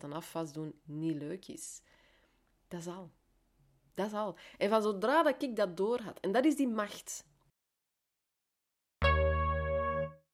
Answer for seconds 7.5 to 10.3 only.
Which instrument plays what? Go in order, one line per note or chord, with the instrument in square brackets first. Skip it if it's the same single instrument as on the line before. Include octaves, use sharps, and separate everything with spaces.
[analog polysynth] D#2 C#5